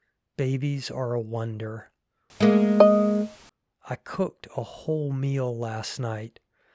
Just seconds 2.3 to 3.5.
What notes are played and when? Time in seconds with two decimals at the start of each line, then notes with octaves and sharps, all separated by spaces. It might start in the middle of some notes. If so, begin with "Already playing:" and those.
2.40 G#3 A#3
2.80 D#5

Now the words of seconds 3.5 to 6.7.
I cooked a whole meal last night.